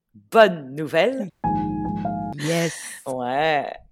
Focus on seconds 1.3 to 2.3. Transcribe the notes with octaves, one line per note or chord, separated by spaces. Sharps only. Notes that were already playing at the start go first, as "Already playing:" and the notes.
A#1 G#2 D#3 G#5
A#1 G#2 D#3 G#5
F5